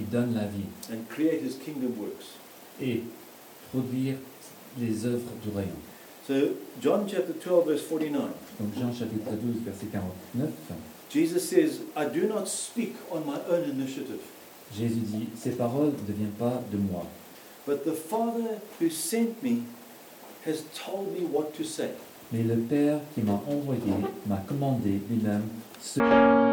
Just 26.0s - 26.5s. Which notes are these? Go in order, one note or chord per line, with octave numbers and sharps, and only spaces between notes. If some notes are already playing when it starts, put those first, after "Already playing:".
Already playing: A#3 C#4
A#3 C#4